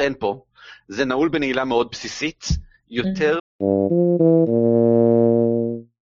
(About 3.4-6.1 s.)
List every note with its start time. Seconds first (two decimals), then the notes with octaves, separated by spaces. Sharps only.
3.61 G2
3.90 F3
4.19 E3
4.47 A#2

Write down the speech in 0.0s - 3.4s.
אין פה, זה נעול בנעילה מאוד בסיסית, יותר